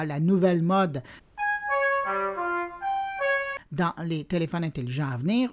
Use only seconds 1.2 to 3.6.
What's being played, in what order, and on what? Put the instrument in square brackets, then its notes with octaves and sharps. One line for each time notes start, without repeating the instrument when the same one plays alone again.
[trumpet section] G#5
C#5
G3
F4
G5
C#5